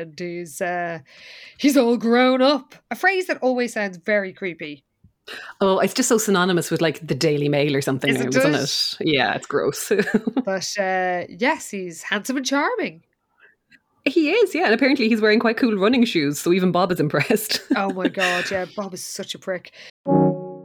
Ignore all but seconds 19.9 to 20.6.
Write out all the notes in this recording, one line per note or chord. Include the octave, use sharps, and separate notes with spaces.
D#3 F#3 C#4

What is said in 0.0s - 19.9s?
and he's uh, he's all grown up. A phrase that always sounds very creepy. Oh, it's just so synonymous with like the Daily Mail or something, isn't, isn't it? it? Yeah, it's gross. but uh, yes, he's handsome and charming. He is, yeah. And apparently he's wearing quite cool running shoes, so even Bob is impressed. oh my god, yeah. Bob is such a prick.